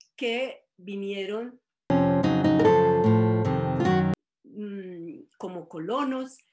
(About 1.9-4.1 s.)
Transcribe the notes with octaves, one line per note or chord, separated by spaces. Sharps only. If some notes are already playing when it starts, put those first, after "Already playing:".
Already playing: F2 C3 F3 C#4
F2 C#3 F#3 D#4
D#4
A#4
F#2 C#3 F3 A4
A2 F3
F2 C3 D#3
F4
F#2 D#3 F#3 F#4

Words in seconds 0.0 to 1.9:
que vinieron